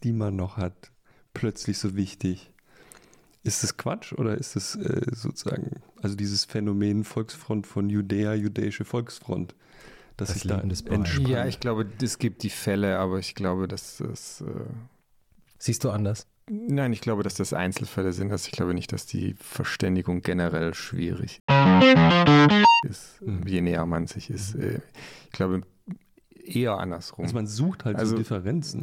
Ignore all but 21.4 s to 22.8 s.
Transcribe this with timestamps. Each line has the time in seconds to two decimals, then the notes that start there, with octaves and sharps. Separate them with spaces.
21.50 C#3
21.65 F#2
21.82 C4
21.96 E2
22.11 F3
22.27 D3
22.50 G#3
22.64 A#5